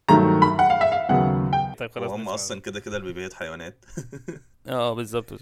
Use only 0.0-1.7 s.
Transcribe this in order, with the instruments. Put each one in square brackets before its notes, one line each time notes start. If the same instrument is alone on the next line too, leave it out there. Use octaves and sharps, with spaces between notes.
[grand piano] G2 D#3 F#3 A3 A#5
B5
F#5
F5
E5
F5
D#2 C#3 F#3 B3 F#5
G5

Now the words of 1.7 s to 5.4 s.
طيب خلاص نسمع. أصلا كده كده البيبيات حيوانات. آه بالظبط.